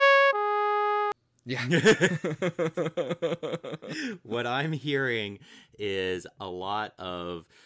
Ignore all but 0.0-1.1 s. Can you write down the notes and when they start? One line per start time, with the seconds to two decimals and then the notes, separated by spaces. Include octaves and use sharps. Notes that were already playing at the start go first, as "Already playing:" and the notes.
Already playing: C#5
0.33 G#4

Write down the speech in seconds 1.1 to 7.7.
Yeah, what I'm hearing is a lot of